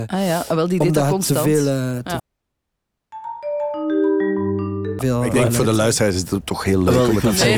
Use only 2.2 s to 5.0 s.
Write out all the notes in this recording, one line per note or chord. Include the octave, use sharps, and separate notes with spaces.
A5
A#5
D5
A5
D#4
G4
B5
G3
G2
D4
A4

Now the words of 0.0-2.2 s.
Ah ja, ah, wel, die deed dat te constant. veel... eh, te Ja.